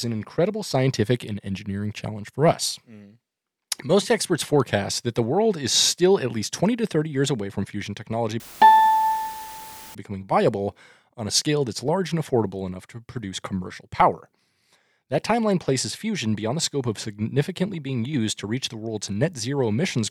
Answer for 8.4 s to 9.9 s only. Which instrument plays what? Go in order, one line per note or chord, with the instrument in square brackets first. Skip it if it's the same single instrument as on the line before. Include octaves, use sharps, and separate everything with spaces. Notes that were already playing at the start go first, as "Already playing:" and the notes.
[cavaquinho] A5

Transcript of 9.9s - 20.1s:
becoming viable on a scale that's large and affordable enough to produce commercial power. That timeline places fusion beyond the scope of significantly being used to reach the world's net zero emissions